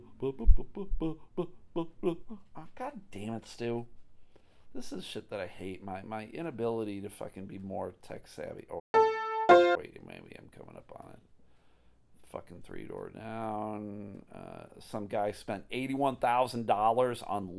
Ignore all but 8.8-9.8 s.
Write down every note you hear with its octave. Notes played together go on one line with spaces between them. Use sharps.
A4
F4 C5